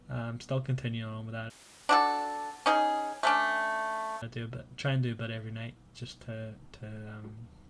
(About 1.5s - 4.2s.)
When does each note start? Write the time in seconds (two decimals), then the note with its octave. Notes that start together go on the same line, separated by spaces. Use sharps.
1.89 D4 F#4 A4
2.66 C#4 D#4 G#4
3.23 A3 C#4 D4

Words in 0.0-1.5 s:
Uh, I'm still continuing on with that.